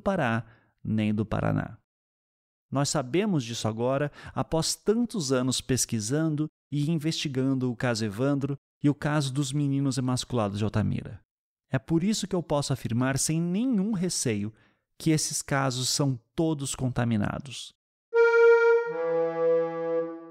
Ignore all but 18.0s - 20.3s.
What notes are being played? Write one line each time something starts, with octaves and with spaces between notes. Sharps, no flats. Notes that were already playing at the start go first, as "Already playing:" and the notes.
A#4
E3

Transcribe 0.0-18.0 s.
Pará, nem do Paraná. Nós sabemos disso agora após tantos anos pesquisando e investigando o caso Evandro e o caso dos meninos emasculados de Altamira. É por isso que eu posso afirmar sem nenhum receio que esses casos são todos contaminados.